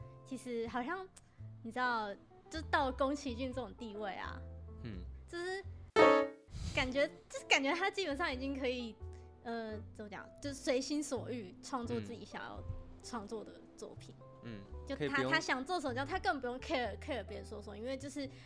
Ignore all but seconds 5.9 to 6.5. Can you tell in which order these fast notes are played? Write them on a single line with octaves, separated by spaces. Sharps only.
A4 D#4 C#5 C#4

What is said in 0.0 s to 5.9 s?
其实好像你知道，就到了宫崎骏这种地位啊，嗯，就是。